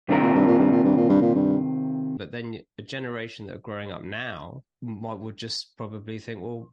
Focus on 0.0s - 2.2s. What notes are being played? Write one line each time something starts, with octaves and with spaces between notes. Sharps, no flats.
G2 C3 D#3 C4 F4 A#4
A#2
G2
A#2
G2
A#2
G2
A#2
G2
A#2
G2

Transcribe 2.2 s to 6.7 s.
But then a generation that are growing up now might would just probably think, well,